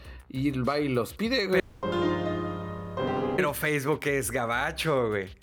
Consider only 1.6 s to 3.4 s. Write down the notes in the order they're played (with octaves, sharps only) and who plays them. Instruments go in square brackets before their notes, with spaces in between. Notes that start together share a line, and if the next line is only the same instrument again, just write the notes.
[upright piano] G2 F3 G#3 C5
F4
D#4
F4
D#5
D2 C3 G3 B3 C5
G4
G#4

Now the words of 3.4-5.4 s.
Pero Facebook es gabacho, güey.